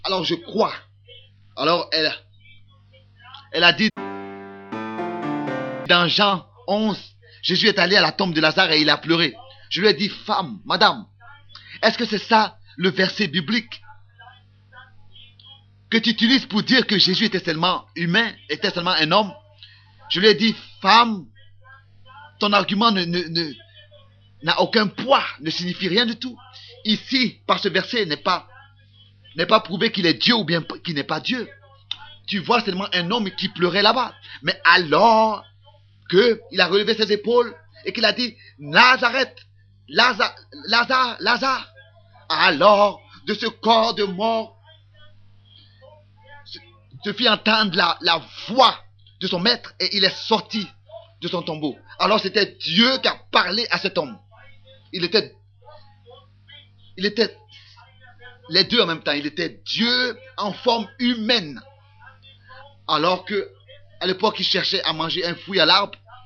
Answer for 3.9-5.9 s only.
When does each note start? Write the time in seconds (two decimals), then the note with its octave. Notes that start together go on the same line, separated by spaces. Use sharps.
3.97 G2 G3
4.72 A2 A3
4.98 F3 F4
5.22 D3 D4
5.47 C3 C4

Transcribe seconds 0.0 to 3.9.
alors je crois. Alors elle, elle a dit